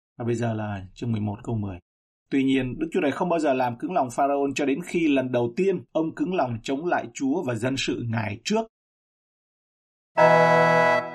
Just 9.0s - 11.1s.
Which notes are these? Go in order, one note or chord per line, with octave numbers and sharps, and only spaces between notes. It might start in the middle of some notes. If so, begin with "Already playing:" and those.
B2 E3 E4 D#5 E5 F#5 G#5 A#5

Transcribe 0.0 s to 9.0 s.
Và bây giờ là chương 11 câu 10. Tuy nhiên, Đức Chúa Trời không bao giờ làm cứng lòng Pharaoh cho đến khi lần đầu tiên ông cứng lòng chống lại Chúa và dân sự Ngài trước.